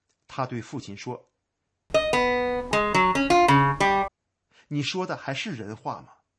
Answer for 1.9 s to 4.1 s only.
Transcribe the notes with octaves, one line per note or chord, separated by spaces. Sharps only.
D#5
B3
G#3
F#3
C#4
F4
C#3
G3